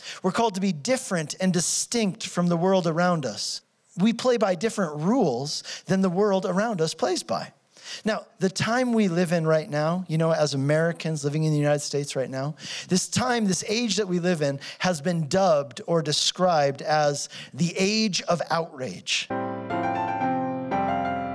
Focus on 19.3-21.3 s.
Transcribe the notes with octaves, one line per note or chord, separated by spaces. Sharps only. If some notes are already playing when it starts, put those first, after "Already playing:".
Already playing: A2 G3 C4 G4
A2 F3 C4 F5
G5
A5
G5
C3 F3 C4 G5
F2 C3 G3 C4 G5
F5
F5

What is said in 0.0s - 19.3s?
We're called to be different and distinct from the world around us. We play by different rules than the world around us plays by. Now, the time we live in right now, you know, as Americans living in the United States right now, this time, this age that we live in has been dubbed or described as the age of outrage.